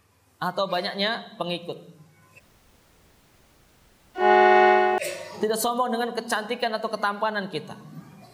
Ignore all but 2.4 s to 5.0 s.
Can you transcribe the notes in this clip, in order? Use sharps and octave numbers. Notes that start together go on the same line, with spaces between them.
G#3 F#4